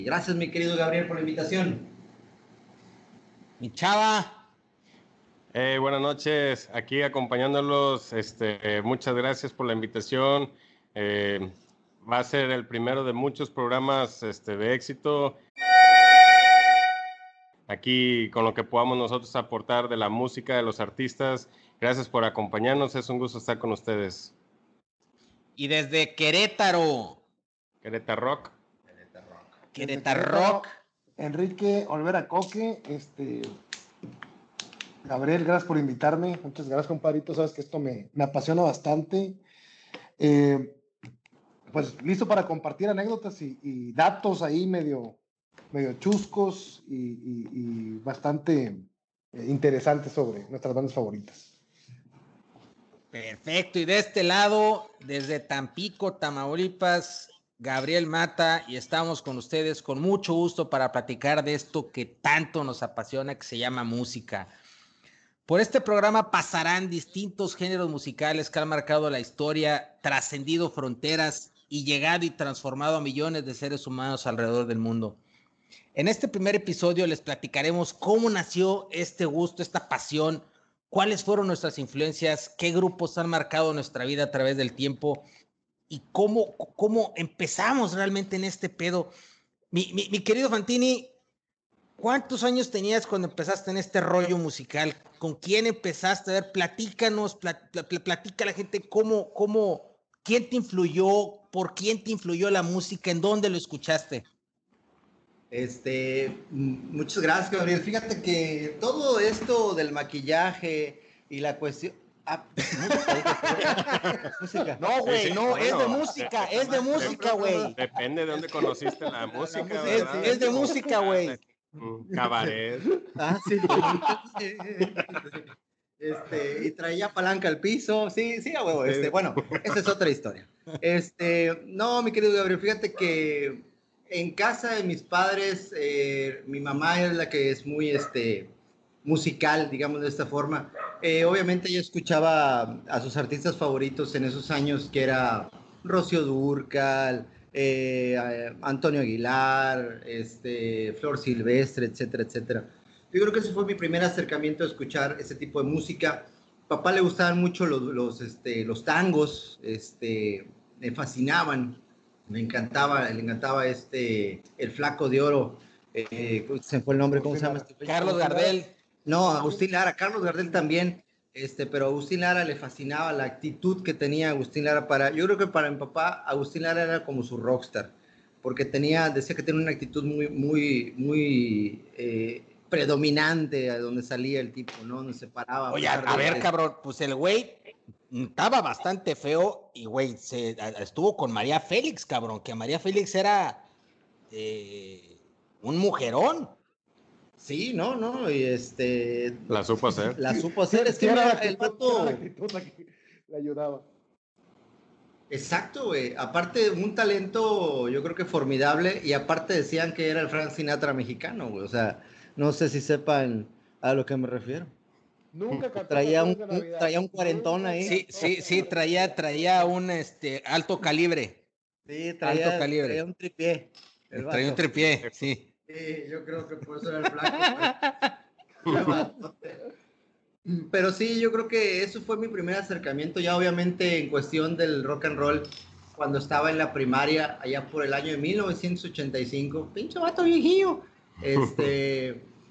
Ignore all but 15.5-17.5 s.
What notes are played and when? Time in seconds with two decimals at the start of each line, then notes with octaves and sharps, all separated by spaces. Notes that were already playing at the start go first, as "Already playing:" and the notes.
15.62 F#5 A#6 D7